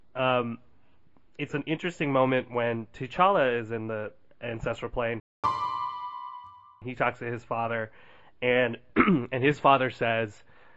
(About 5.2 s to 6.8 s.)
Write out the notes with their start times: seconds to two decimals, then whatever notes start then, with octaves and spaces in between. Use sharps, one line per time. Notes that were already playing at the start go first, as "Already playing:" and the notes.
5.44 B5 C6 D6